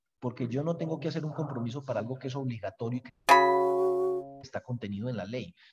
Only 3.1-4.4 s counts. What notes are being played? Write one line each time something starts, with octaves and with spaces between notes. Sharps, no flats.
C#3 F#4 B5